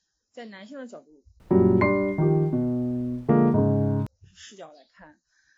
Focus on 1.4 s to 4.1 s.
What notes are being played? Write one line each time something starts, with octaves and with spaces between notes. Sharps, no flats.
F#2 A#2 F#3 G3
G3 D4 C6 C7
D#3 F3 G4
B2
D3 F3 G#3 A#3
G#2 C#3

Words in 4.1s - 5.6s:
视角来看。